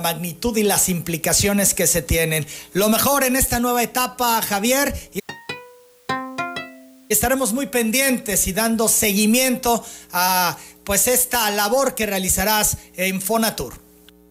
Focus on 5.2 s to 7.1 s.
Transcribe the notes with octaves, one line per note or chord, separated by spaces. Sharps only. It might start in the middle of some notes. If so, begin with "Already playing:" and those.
A#5
B4
C4
F4
E5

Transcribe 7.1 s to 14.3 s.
estaremos muy pendientes y dando seguimiento a pues esta labor que realizarás en Fonatur.